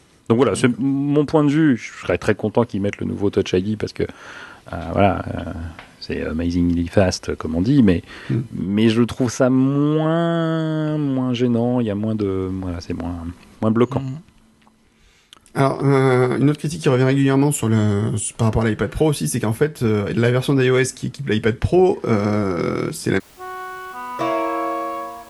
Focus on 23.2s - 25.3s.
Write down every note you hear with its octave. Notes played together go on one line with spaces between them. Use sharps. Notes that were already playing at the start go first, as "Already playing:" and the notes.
F#4
B3
A#3 E4 C#5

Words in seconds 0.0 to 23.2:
Donc voilà, c'est mon point de vue. Je serais très content qu'ils mettent le nouveau Touch ID parce que euh, voilà, euh, c'est amazingly fast, comme on dit, mais, Mm. mais je trouve ça moins, moins gênant. Il y a moins de, voilà, c'est moins, moins bloquant. Mm. Alors, euh, une autre critique qui revient régulièrement sur le, par rapport à l'iPad Pro aussi, c'est qu'en fait, euh, la version d'iOS qui équipe l'iPad Pro, euh, c'est la